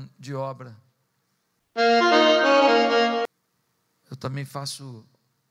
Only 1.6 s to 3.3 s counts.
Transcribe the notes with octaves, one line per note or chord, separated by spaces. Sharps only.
A#3
F4
A#3 D#4
C#4
C#4
A#3
A#3